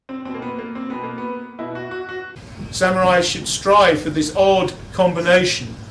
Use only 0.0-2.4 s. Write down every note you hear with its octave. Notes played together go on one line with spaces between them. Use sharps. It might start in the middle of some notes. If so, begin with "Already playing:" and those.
C4
B2 C4
A#3
B3
A#3
C4
B2 B3
A#3
B3
B2 E4
F#4
F#4
F#4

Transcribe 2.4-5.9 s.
Samurai should strive for this odd combination